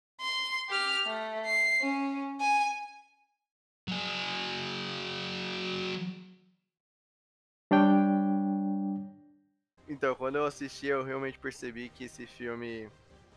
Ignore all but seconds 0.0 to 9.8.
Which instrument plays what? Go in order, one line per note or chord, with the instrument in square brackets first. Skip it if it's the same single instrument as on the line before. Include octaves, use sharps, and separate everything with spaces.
[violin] C6
G4 F6
A3
C7
C#4
G#5
[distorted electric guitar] F#3 G#4
[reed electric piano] G3 D4 C#5 G5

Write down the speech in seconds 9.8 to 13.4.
Então, quando eu assisti, eu realmente percebi que esse filme